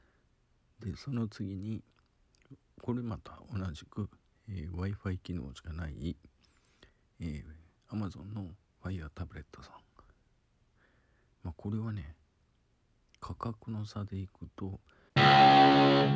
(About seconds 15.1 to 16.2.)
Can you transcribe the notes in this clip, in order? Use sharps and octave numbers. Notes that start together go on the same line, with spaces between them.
C#2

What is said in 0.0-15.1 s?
でその次にこれまた同じく、え w i f i 機能しかない、えー Amazon の Fire タブレットさん。まあこれはね価格の差でいくと